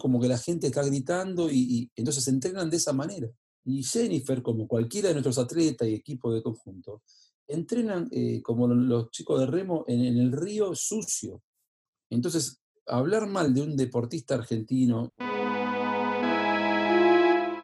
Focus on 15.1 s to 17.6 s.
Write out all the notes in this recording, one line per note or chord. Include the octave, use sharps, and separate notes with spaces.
G#2 B3
E4 G#5
F4